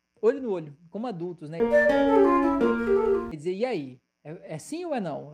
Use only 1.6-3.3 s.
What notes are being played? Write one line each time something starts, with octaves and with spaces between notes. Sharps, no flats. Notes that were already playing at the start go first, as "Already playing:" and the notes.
Already playing: A#3
D5
C#4 A#4
A4
G4
F4
E4
A#3 F4
A#4
G4
A4
G4
F4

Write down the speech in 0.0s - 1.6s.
olho no olho, como adultos, né?